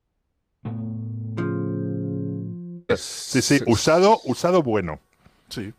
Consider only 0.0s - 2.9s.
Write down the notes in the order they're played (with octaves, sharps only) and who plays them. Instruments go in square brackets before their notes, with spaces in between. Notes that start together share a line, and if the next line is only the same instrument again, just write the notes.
[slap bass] A2 A3 B3
[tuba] C#3 [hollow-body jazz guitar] F3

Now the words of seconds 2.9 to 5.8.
Sí, sí, usado, usado bueno. Sí.